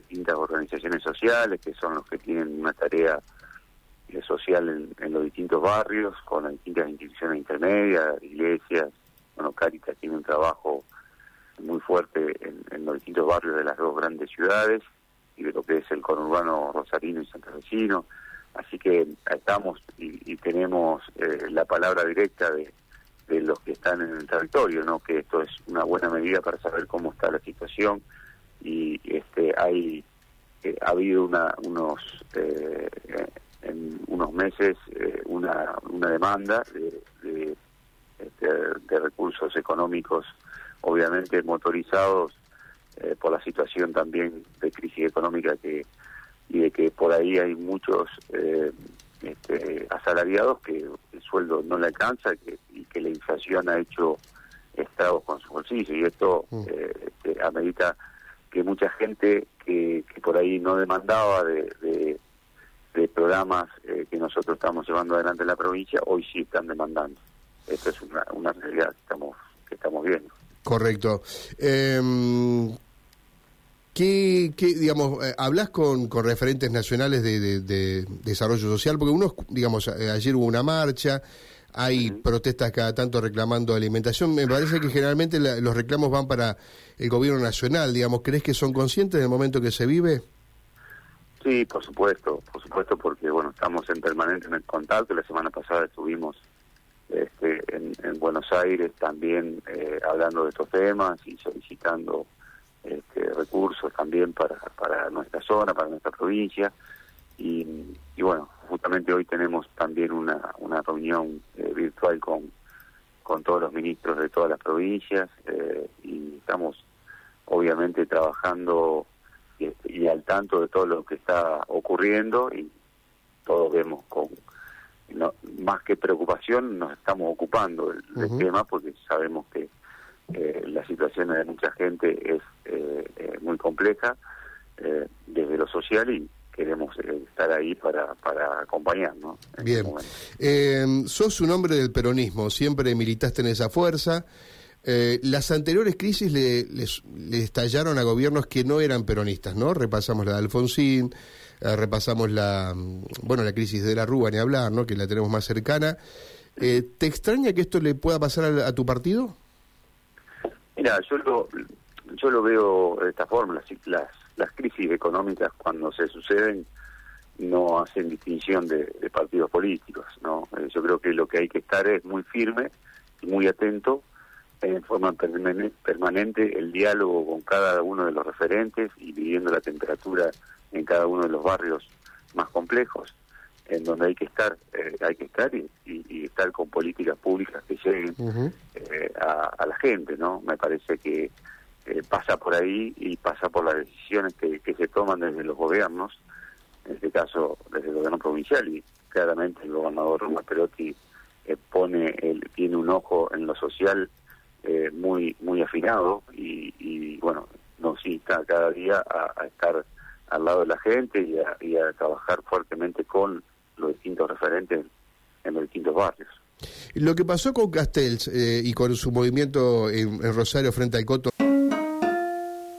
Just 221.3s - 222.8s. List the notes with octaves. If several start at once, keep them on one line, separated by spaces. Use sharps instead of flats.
C#4
D#4
F4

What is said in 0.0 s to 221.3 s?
distintas organizaciones sociales, que son los que tienen una tarea social en, en los distintos barrios, con las distintas instituciones intermedias, iglesias. Bueno, Caritas tiene un trabajo muy fuerte en, en los distintos barrios de las dos grandes ciudades y de lo que es el conurbano rosarino y santafesino. Así que estamos y, tenemos eh, la palabra directa de, de los que están en el territorio, ¿no? Que esto es una buena medida para saber cómo está la situación y este hay eh, ha habido una, unos eh, en unos meses eh, una una demanda de, de, este, de recursos económicos, obviamente motorizados eh, por la situación también de crisis económica que y de que por ahí hay muchos eh, este, asalariados que el sueldo no le alcanza que, y que la inflación ha hecho estragos con su bolsillo. Y esto Mm. eh, este, amerita que mucha gente que, que por ahí no demandaba de, de, de programas eh, que nosotros estamos llevando adelante en la provincia hoy sí están demandando. Esto es una, una realidad que estamos que estamos viendo Correcto. Eh, ¿Qué, qué, digamos, eh, hablas con, con referentes nacionales de, de- de desarrollo social? Porque uno, digamos, ayer hubo una marcha, hay protestas cada tanto reclamando alimentación. Me parece que generalmente la- los reclamos van para el gobierno nacional, digamos. ¿Crees que son conscientes del momento que se vive? Sí, por supuesto, por supuesto, porque bueno, estamos en permanente contacto. La semana pasada estuvimos este, en, Buenos Aires también eh, hablando de estos temas y solicitando este, recursos también para, para nuestra zona, para nuestra provincia. Y, bueno, justamente hoy tenemos también una, una reunión eh, virtual con, con todos los ministros de todas las provincias eh, y estamos obviamente trabajando y, al tanto de todo lo que está ocurriendo y todos vemos con más que preocupación nos estamos ocupando del, tema porque sabemos que eh, la situación de mucha gente es eh, eh, muy compleja desde lo social y queremos estar ahí para, para acompañarnos. Bien, sos un hombre del peronismo, siempre militaste en esa fuerza. Eh, las anteriores crisis le, le, estallaron a gobiernos que no eran peronistas, ¿no? Repasamos la de Alfonsín, eh, repasamos la, mm, bueno, la crisis de la Rúa, ni hablar, ¿no? Que la tenemos más cercana. Eh, ¿Te extraña que esto le pueda pasar a, tu partido? Mira, yo lo, yo lo veo de esta forma. Las, las, las crisis económicas cuando se suceden no hacen distinción de, de partidos políticos, ¿no? yo creo que lo que hay que estar es muy firme y muy atento en forma permanente el diálogo con cada uno de los referentes y viviendo la temperatura en cada uno de los barrios más complejos en donde hay que estar eh, hay que estar y, estar con políticas públicas que lleguen eh, a, la gente no me parece que eh, pasa por ahí y pasa por las decisiones que, se toman desde los gobiernos en este caso desde el gobierno provincial y claramente el gobernador Roma Perotti pone el, tiene un ojo en lo social eh, muy muy afinado y, bueno, nos insta cada día a, estar al lado de la gente y a, trabajar fuertemente con los distintos referentes en los distintos barrios. Lo que pasó con Castells eh, y con su movimiento en, Rosario frente al Coto